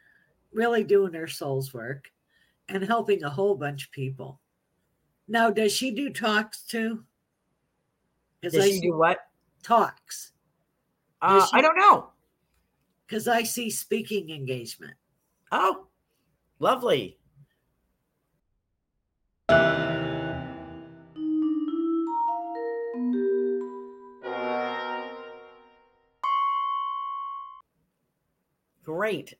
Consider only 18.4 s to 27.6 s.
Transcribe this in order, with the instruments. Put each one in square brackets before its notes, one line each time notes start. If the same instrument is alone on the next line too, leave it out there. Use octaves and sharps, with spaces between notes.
[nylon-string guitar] D#2 C3 E3 [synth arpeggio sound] E5 F#6
[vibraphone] D#4
D4
E4
A#5
F5
A#4
B3
G4
B5
[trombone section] B2 [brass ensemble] C4 A#4
[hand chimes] C6 C#6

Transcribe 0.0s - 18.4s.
really doing her soul's work, and helping a whole bunch of people. Now, does she do talks too? Does I she do what? talks. Uh, I don't know. Because I see speaking engagement. Oh, lovely.